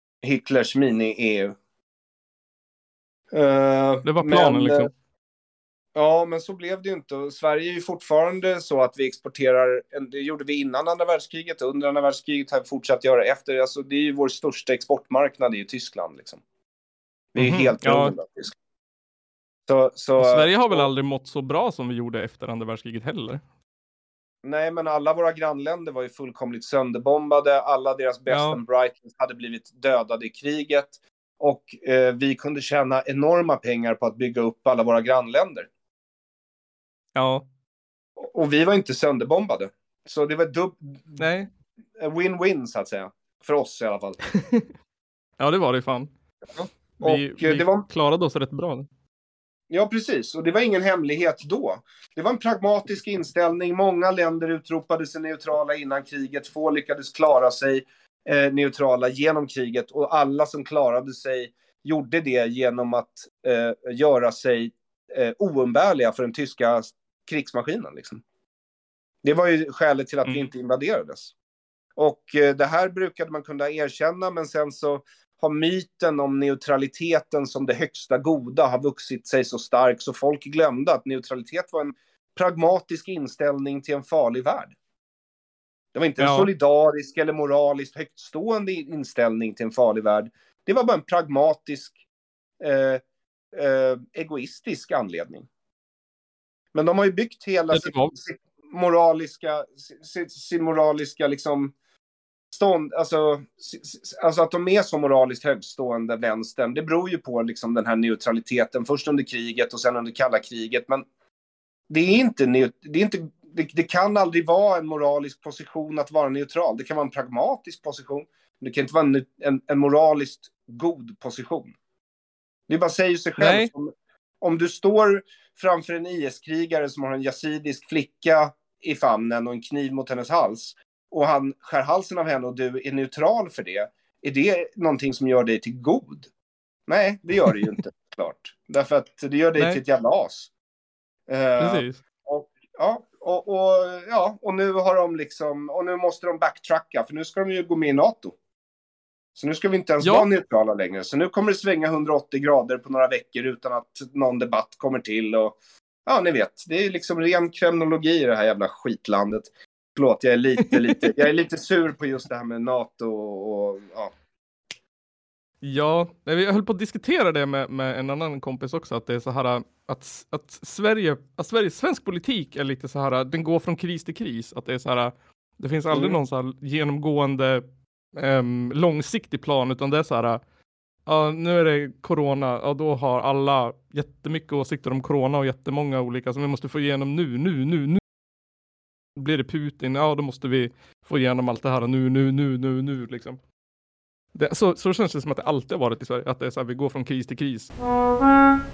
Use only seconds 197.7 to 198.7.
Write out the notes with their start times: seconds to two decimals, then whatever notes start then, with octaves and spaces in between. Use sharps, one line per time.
197.80 B3
198.20 C#4